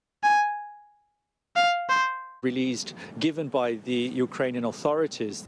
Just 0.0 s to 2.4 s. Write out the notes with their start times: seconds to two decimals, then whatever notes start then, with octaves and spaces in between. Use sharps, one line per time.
0.23 G#5
1.56 F5
1.89 C5